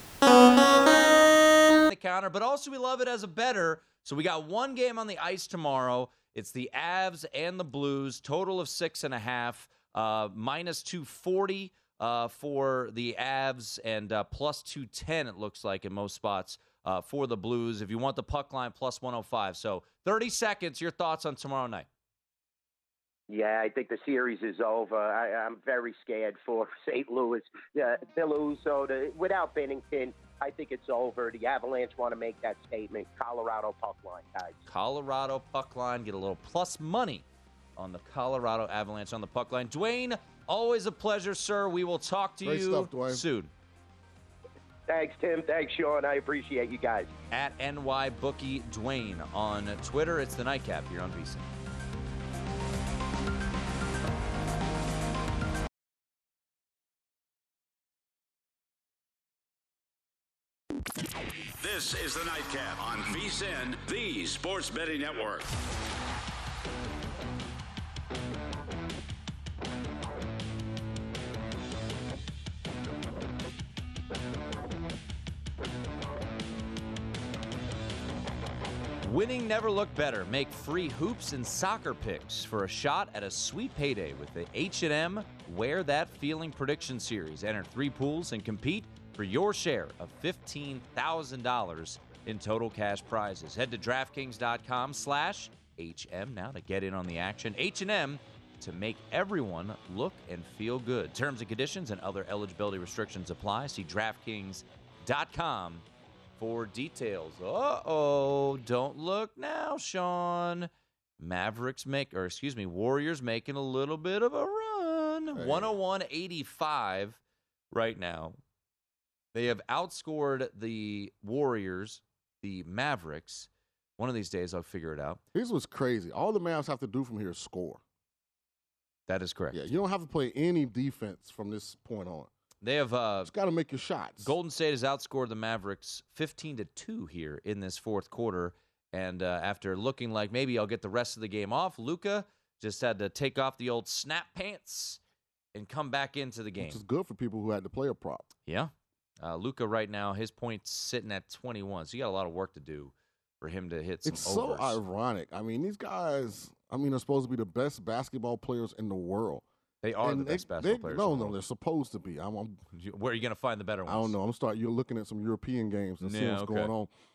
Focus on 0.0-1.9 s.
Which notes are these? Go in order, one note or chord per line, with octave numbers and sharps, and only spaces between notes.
C#4
B3
C#4
D#4